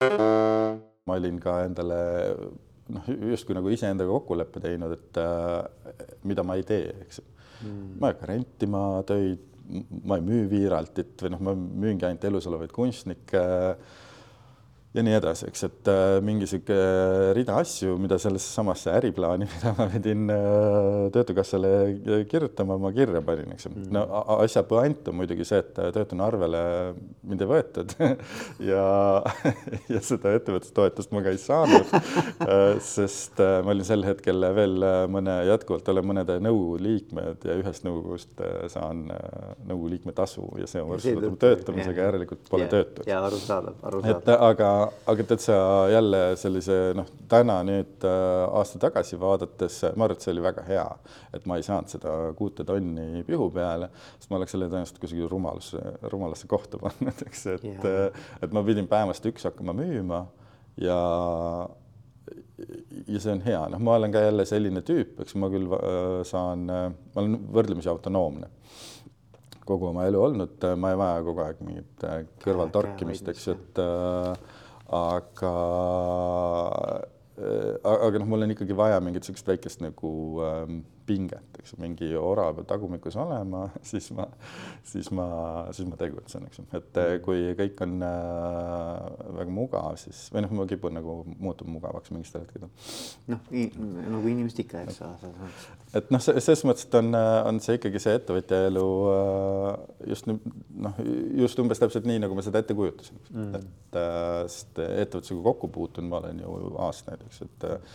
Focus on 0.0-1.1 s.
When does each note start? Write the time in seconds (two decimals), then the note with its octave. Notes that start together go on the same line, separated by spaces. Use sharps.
0.01 C3
0.10 G#3
0.18 A2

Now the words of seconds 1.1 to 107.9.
ma olin ka endale noh, justkui nagu iseendaga kokkuleppe teinud, et äh, mida ma ei tee, eks mm.. ma ei hakka rentima töid ma ei müü Viiraltit või noh, ma müüngi ainult elus olevaid kunstnikke ja nii edasi, eks, et äh, mingi sihuke rida asju, mida sellesse samasse äriplaani, mida ma pidin äh, Töötukassale kirjutama, ma kirja panin, eks mm.. no asja puänt on muidugi see, et töötuna arvele mind ei võetud ja, ja seda ettevõtlustoetust ma ka ei saanud äh, sest ma olin sel hetkel veel mõne, jätkuvalt olen mõnede nõukogu liikmed ja ühest nõukogust saan nõukogu liikme tasu ja see on võrdsustatud töötamisega, järelikult pole ja, töötu. ja arusaadav, arusaadav. et aga aga tead sa jälle sellise noh, täna nüüd äh, aasta tagasi vaadates, ma arvan, et see oli väga hea, et ma ei saanud seda kuute tonni pihu peale, sest ma oleks selle tõenäoliselt kusagil rumalasse, rumalasse kohta pannud, eks, et yeah., et ma pidin päevast üks hakkama müüma ja ja see on hea, noh, ma olen ka jälle selline tüüp, eks ma küll äh, saan, äh, ma olen võrdlemisi autonoomne kogu oma elu olnud, ma ei vaja kogu aeg mingit kõrvaltorkimist, eks et äh, aga äh, aga noh, mul on ikkagi vaja mingit niisugust väikest nagu ähm, pinget, eks ju, mingi orav tagumikus olema, siis ma, siis ma, siis ma tegutsen, eks ju, et äh, kui kõik on äh, väga mugav, siis või noh, ma kipun nagu muutuma mugavaks mingitel hetkedel. noh, nagu inimesed ikka, eks ole. et noh, selles mõttes, et on, on see ikkagi see ettevõtja elu äh, just noh, just umbes täpselt nii, nagu ma seda ette kujutasin mm., et äh, sest ettevõtlusega kokku puutunud ma olen ju aastaid, eks, et